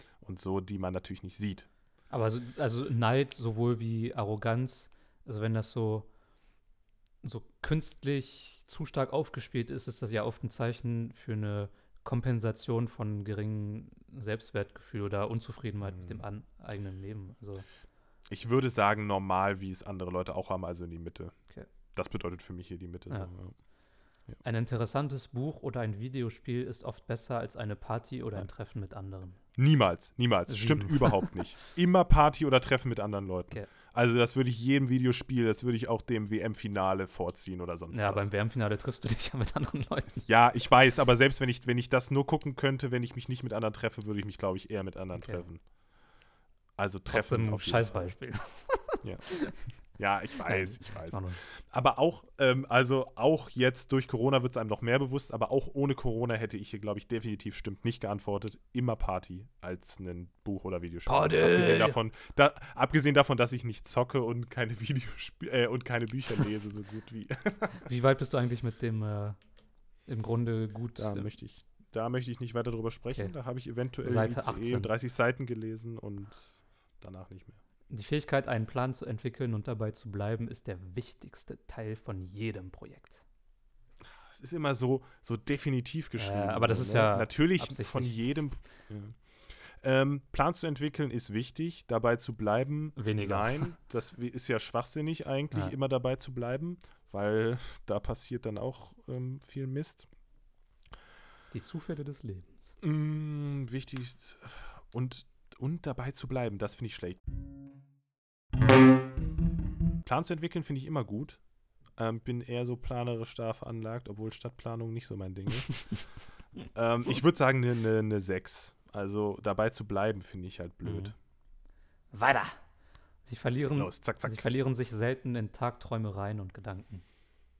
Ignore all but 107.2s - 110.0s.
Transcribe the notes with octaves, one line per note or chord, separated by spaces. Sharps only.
C#3
C3
A2
C3
D#3
E3
D#3
E3